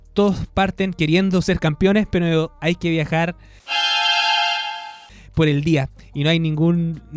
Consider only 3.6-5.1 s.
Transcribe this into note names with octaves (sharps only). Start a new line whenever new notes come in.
F5 G#5 A5 E6 F6 G6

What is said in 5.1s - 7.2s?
por el día y no hay ningún